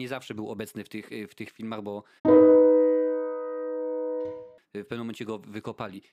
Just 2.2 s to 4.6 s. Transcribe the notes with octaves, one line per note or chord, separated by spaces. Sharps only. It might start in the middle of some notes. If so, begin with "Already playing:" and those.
D#4 B4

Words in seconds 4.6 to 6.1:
w pewnym momencie go wykopali.